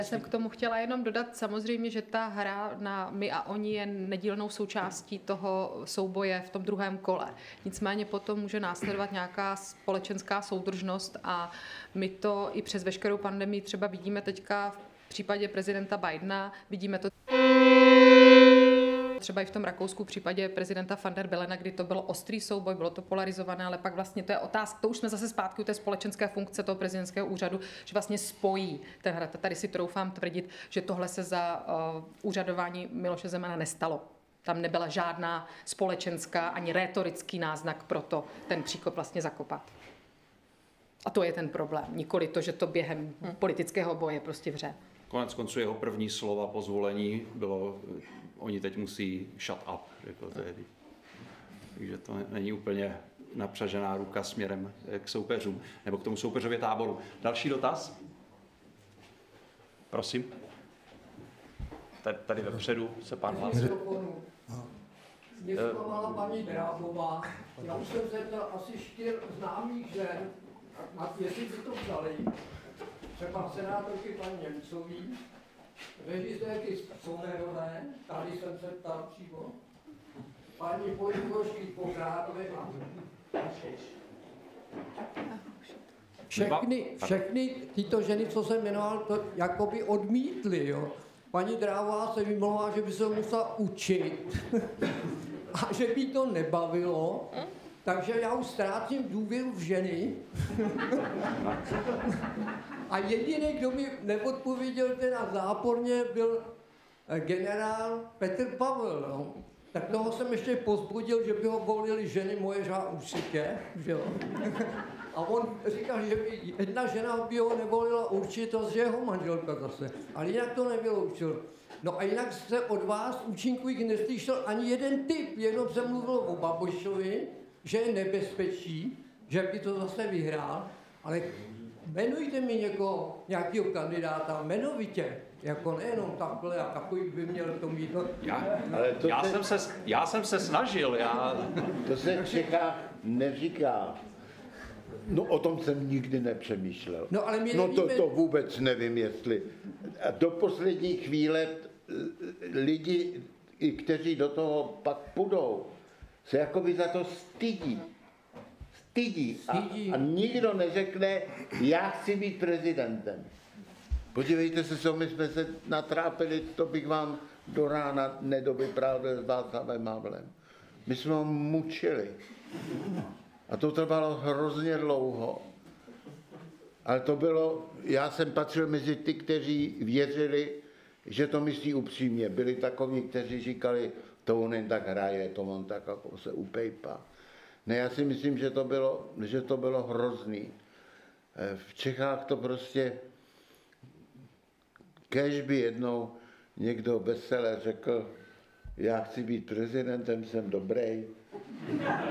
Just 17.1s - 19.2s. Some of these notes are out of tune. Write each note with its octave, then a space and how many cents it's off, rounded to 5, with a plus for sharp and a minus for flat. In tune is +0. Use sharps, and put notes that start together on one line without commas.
C4 +0 B4 +35